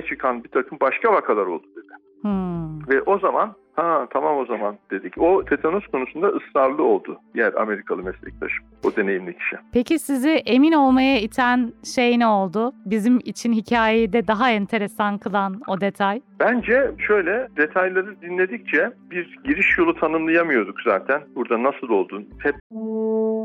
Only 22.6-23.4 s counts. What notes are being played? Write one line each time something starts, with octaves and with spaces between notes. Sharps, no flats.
A3